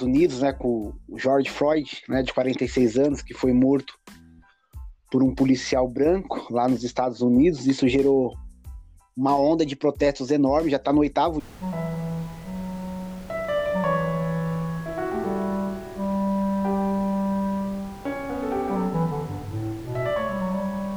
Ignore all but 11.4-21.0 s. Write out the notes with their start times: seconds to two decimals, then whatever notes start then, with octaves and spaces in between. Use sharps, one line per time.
11.61 F#3
11.73 E3 E5
12.43 F#3
13.30 E5
13.48 D5
13.66 D5
13.74 F#3
13.84 E3 C#5
14.86 E4
14.98 F#4
15.12 A3 G4
15.24 G3 A4
15.95 G3
16.65 G4
18.05 C#4
18.29 B3
18.42 A4
18.52 G4
18.68 G3 G4
18.75 F#3 A4
18.93 E3
19.11 D3
19.29 G2
19.46 A2
19.81 B2
19.95 E5
20.05 D5
20.16 A3 C#5
20.29 G3
20.40 F#3
20.53 G3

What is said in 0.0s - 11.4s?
Unidos, né, com o George Floyd, né, de 46 anos, que foi morto por um policial branco lá nos Estados Unidos. Isso gerou uma onda de protestos enorme, já está no oitavo